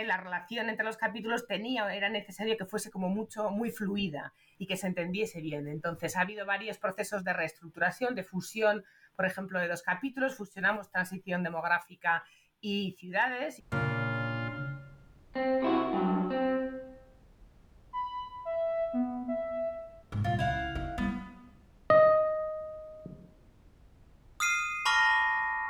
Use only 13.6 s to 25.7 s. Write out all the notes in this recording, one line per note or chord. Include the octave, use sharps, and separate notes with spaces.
A#2 C#3 D4 F4
C4
C3 E4 F#4
G2 F#3
C4
B5
E5
B3
E5
G#2
A#2 G3 F4
C#2 E4 F5 F#5
D#4
G3 B3
D#5
D#6 F6 C7 D#7
A5 B5 C#6 D6 F6 A#6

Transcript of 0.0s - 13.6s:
la relación entre los capítulos tenía, era necesario que fuese como mucho, muy fluida y que se entendiese bien. Entonces ha habido varios procesos de reestructuración, de fusión, por ejemplo, de dos capítulos. Fusionamos transición demográfica y ciudades